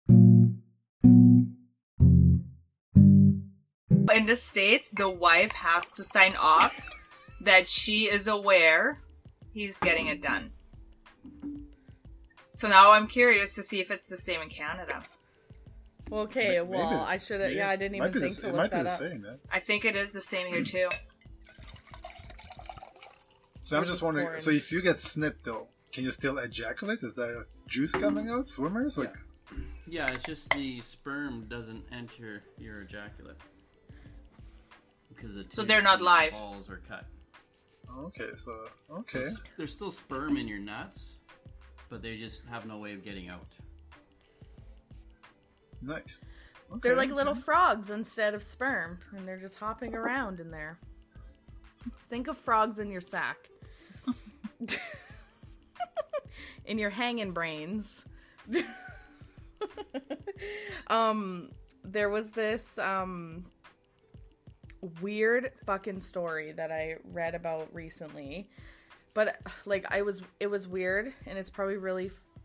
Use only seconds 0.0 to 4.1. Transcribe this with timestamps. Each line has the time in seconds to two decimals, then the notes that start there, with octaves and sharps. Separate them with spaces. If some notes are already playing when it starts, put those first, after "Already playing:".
0.09 A#2 F#3 A#3
1.04 A#2 F#3 B3
2.00 E2 C3 F3
2.95 G2 D3 G3
3.90 C#3 E3 G3